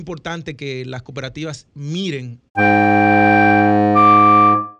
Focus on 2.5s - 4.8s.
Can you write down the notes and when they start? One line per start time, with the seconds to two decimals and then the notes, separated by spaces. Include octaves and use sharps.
2.57 G#2 G5
3.96 D6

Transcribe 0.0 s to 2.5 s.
importante que las cooperativas miren